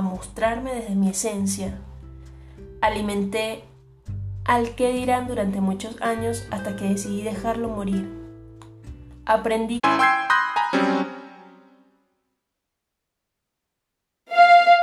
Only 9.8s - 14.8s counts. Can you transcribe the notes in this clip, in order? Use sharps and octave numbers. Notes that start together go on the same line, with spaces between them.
G#1 C#4 E4 G#5 C6 E6
G5 C6 E6 G6 G#6 C7
B5 C6 D#6 F#6 G6 A#6
G#5 A#5 B5
F#3 G3 C4 C#4
F5